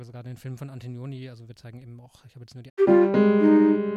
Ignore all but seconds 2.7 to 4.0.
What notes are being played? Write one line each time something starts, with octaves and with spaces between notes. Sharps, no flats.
G4
G3 F4
G#3
D#4